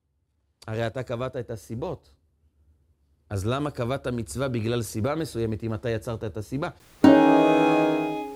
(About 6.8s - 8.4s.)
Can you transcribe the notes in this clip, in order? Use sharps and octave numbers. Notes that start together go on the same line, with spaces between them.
D#3 E3 C#4 D#4 G#4 C#5 G#5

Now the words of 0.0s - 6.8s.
הרי אתה קבעת את הסיבות. אז למה קבעת מצווה בגלל סיבה מסוימת אם אתה יצרת את הסיבה?